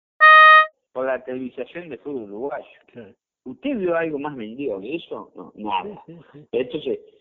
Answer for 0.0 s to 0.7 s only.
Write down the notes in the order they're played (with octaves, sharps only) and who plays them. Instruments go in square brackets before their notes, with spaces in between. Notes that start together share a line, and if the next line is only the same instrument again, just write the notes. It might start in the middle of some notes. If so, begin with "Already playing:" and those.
[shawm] D#5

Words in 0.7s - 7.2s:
por la televisación de fútbol uruguayo. ¿Usted vio algo más mendigo que eso? No, nada. Entonces,